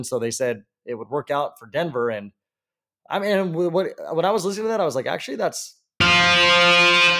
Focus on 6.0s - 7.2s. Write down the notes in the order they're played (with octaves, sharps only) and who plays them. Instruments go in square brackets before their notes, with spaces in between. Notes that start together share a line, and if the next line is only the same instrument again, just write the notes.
[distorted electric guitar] C5 F5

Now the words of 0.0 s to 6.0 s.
So they said it would work out for Denver. And I mean, what when I was listening to that, I was like, actually, that's